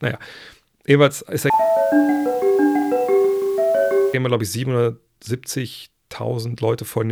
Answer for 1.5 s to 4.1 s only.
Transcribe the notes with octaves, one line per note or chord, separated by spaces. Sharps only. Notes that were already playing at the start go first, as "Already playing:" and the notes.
Already playing: A5
E5
C#5
D4
F#5
B4
G4
D4
F#5
B4
G4
G4
G4
E5
C#5
G4